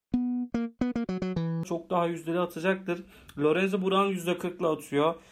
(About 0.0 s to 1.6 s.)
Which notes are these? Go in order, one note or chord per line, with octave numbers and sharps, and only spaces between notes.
B3
A#3
B3
A#3
F#3
F#3
E3